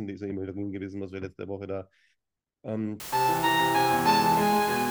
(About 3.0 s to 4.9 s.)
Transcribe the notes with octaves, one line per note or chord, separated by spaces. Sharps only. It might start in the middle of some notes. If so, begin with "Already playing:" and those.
C3 A5
E3
E3 A#5
C3
C3 G#5
E2
G#3 A5
E3
G#3 G#5
G#3
B2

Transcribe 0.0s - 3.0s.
in dieser E-Mail drin gewesen, was wir letzte Woche da ähm,